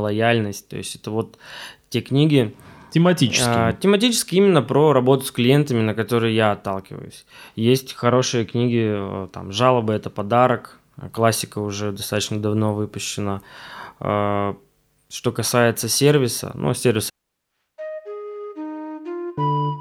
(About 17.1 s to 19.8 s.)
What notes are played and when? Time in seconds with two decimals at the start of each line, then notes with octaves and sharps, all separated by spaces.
17.78 D#5
18.06 G#4
18.56 D#4
19.05 F4
19.38 D3 B5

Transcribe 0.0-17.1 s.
лояльность. То есть это вот те книги, Тематически. А, тематически именно про работу с клиентами, на которые я отталкиваюсь. Есть хорошие книги, э, там «Жалобы– это подарок», классика уже достаточно давно выпущена. А, что касается сервиса, ну, сервис,